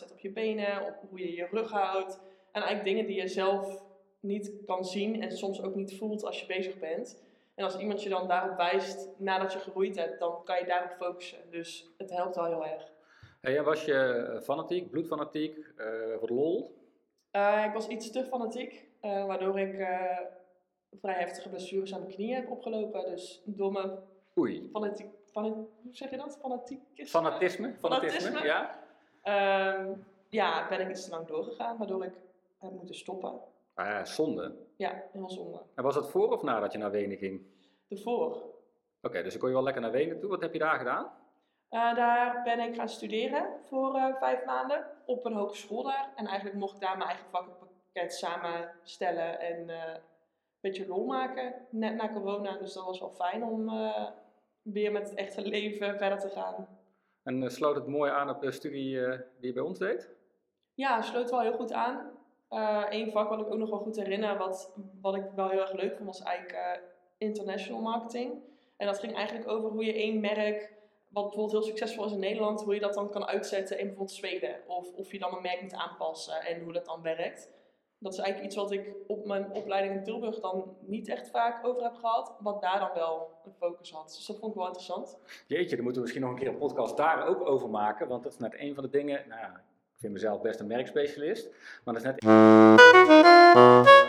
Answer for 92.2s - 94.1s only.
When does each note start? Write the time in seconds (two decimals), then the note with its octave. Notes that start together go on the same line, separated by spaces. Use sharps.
92.25 A2
92.78 B4
92.93 F#4
93.07 D#4
93.24 F4
93.55 B2
93.86 C#5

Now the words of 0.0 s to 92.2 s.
zet op je benen, op hoe je je rug houdt. En eigenlijk dingen die je zelf niet kan zien en soms ook niet voelt als je bezig bent. En als iemand je dan daarop wijst nadat je geroeid hebt, dan kan je daarop focussen. Dus het helpt wel heel erg. En was je fanatiek, bloedfanatiek, uh, voor de lol? Uh, ik was iets te fanatiek, uh, waardoor ik vrij heftige blessures aan mijn knieën heb opgelopen. Dus door mijn Oei. fanatiek, fanatiek, hoe zeg je dat? Fanatiek Fanatisme? Fanatisme, Fanatisme. ja. Um, ja, ben ik iets te lang doorgegaan, waardoor ik heb moeten stoppen. Ah zonde. Ja, heel zonde. En was dat voor of nadat je naar Wenen ging? Ervoor. Oké, okay, dus dan kon je wel lekker naar Wenen toe. Wat heb je daar gedaan? Uh, daar ben ik gaan studeren voor uh, vijf maanden op een hogeschool daar. En eigenlijk mocht ik daar mijn eigen vakkenpakket samenstellen en uh, een beetje lol maken, net na corona. Dus dat was wel fijn om weer met het echte leven verder te gaan. En sloot het mooi aan op de studie die je bij ons deed? Ja, sloot wel heel goed aan. Eén vak wat ik ook nog wel goed herinner, wat, wat ik wel heel erg leuk vond, was eigenlijk international marketing. En dat ging eigenlijk over hoe je één merk wat bijvoorbeeld heel succesvol is in Nederland, hoe je dat dan kan uitzetten in bijvoorbeeld Zweden. Of of je dan een merk moet aanpassen en hoe dat dan werkt. Dat is eigenlijk iets wat ik op mijn opleiding in Tilburg dan niet echt vaak over heb gehad, wat daar dan wel een focus had. Dus dat vond ik wel interessant. Jeetje, dan moeten we misschien nog een keer een podcast daar ook over maken, want dat is net een van de dingen, nou ja, ik vind mezelf best een merkspecialist, maar dat is net